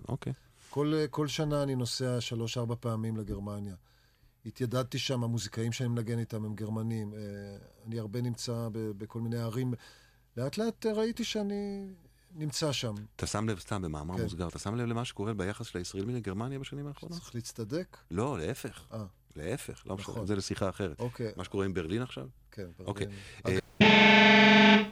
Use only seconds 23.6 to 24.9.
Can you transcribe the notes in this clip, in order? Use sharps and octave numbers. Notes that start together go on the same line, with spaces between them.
G#3 A4